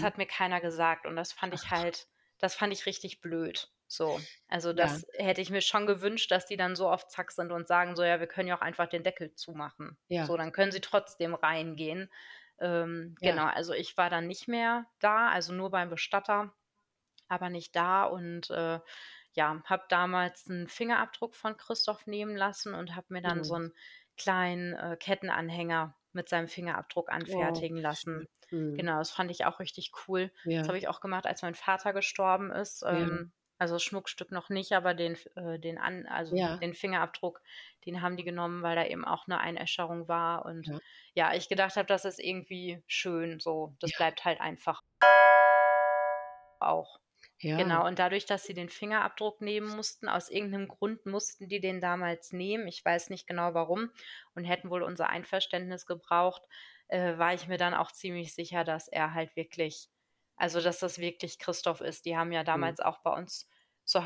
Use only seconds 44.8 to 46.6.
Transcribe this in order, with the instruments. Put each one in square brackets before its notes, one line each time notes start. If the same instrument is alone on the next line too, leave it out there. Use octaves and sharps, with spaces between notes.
[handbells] D5 F#5 B5 F6 G#6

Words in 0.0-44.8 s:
hat mir keiner gesagt und das fand ich halt, das fand ich richtig blöd. So, also das ja. hätte ich mir schon gewünscht, dass die dann so auf Zack sind und sagen so, ja, wir können ja auch einfach den Deckel zumachen. Ja. So, dann können sie trotzdem reingehen. Ähm, ja. Genau, also ich war dann nicht mehr da, also nur beim Bestatter, aber nicht da und äh, ja, habe damals einen Fingerabdruck von Christoph nehmen lassen und habe mir dann mhm. so einen kleinen äh, Kettenanhänger mit seinem Fingerabdruck anfertigen oh. mhm. lassen. Genau, das fand ich auch richtig cool. Ja. Das habe ich auch gemacht, als mein Vater gestorben ist. Ähm, also das Schmuckstück noch nicht, aber den, äh, den an, also ja. den Fingerabdruck, den haben die genommen, weil da eben auch eine Einäscherung war. Und ja, ja ich gedacht habe, das ist irgendwie schön. So, das ja. bleibt halt einfach